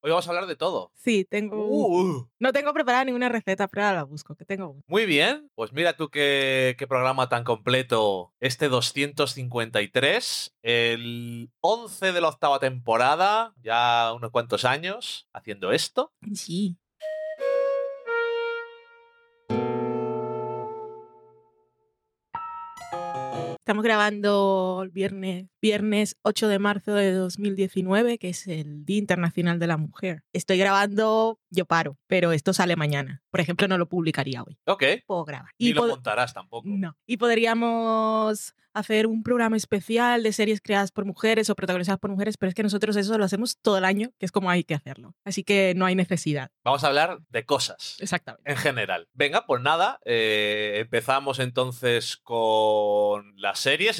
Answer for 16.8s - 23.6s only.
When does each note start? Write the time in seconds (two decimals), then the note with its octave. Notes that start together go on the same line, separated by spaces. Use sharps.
17.01 D#5
17.40 B4 C#5
18.07 A#4
19.50 B2 A#3 A4
22.35 A#5 E6
22.77 F5 B5
22.93 F3 G#5 D#6
23.15 C3
23.32 A#2 C#3 E3